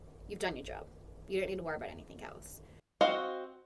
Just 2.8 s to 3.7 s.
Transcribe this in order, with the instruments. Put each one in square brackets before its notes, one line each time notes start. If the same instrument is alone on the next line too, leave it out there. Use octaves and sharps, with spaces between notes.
[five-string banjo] C4 F#4 D#5 F5 F#5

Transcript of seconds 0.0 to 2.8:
you've done your job. You don't need to worry about anything else.